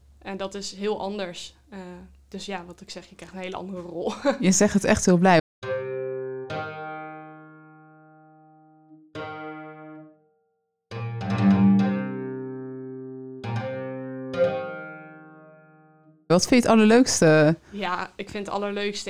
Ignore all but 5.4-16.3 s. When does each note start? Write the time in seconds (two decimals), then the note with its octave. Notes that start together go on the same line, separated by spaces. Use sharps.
5.63 C3
6.50 D#3
9.15 D#3
10.91 A#2
11.21 G2
11.30 A#2
11.38 G2
11.50 A#2
11.79 C3
13.44 A#2
13.56 C3
14.34 F3
14.44 D#3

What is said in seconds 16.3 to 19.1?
Wat vind je het allerleukste? Ja, ik vind het allerleukste.